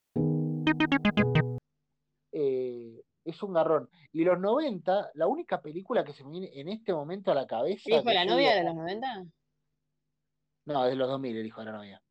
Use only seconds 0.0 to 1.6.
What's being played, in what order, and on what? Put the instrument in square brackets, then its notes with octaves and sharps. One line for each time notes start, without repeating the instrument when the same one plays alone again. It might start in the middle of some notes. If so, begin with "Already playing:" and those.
[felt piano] D#3 B3 G#4
[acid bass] D#4
D#4
C#4
G#3
[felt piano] B2 B3 G#4 [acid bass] G#3
[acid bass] D#3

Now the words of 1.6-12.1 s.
eh, es un garrón. Y los 90, la única película que se me viene en este momento a la cabeza. ¿El hijo de la novia digo, de los 90? No, es de los 2000, el hijo de la novia.